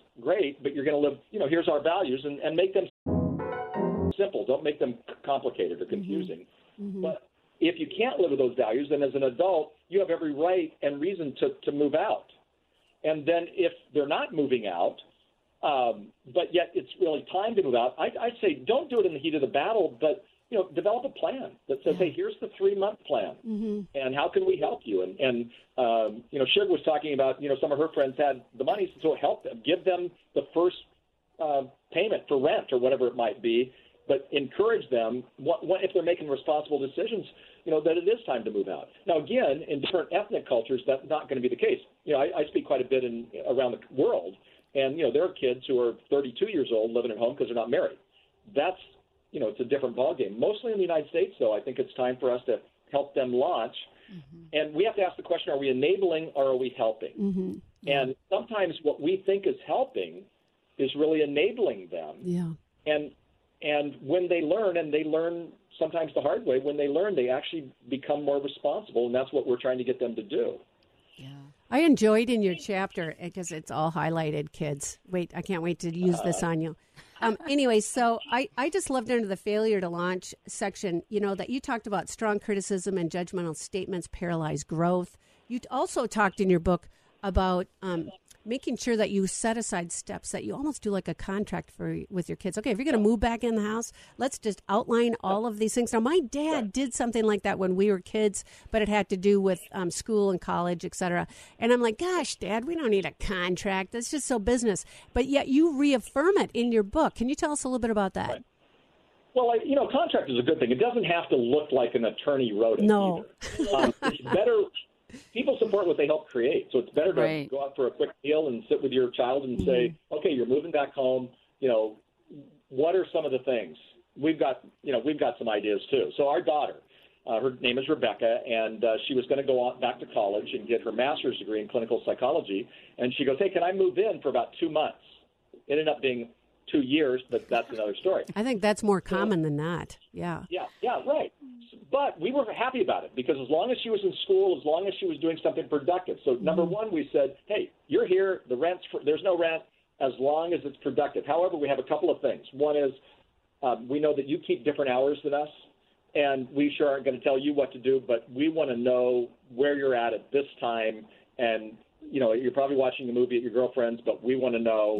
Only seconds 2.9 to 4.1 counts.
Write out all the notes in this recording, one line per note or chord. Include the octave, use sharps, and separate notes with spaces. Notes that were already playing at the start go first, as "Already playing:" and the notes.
F2 G#2 C#3 E3 G#3 B3
F#4 A4 B4 C5
F#5
F3 G3 G#3 B3 C5 A#5
F2 G3 A3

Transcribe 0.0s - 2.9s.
great, but you're going to live, you know, here's our values and, and make them